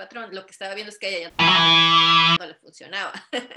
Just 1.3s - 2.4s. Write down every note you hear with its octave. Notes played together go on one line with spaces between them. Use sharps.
E3
F#3
E3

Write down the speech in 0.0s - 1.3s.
patrón. Lo que estaba viendo es que a ella ya